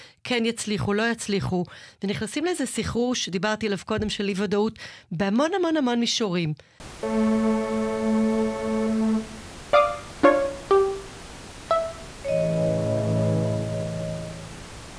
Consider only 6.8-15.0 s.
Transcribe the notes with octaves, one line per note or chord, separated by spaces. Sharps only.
A3 A4 C#5
D5 F5 D6 D#6
D4 F4 C#5
G4
E5
A2 C#3 E3 C#5 D#5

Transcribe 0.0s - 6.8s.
כן יצליחו, לא יצליחו, ונכנסים לאיזה סחרור שדיברתי עליו קודם של אי ודאות, בהמון המון המון מישורים.